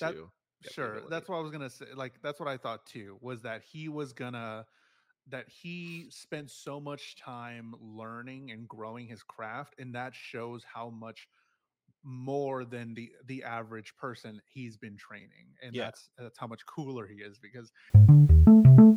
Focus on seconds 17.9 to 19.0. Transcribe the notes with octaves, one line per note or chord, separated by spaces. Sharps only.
G#2
D3
D#2
A3
C3
A3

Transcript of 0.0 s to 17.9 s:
That- Sure. That's what I was gonna say. Like that's what I thought too. Was that he was gonna that he spent so much time learning and growing his craft, and that shows how much more than the the average person he's been training and Yeah. that's that's how much cooler he is because